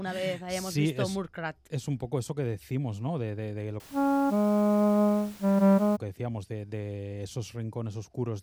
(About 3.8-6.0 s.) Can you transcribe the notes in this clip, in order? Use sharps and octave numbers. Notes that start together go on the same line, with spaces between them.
C#4
G#3
G3
G3
G#3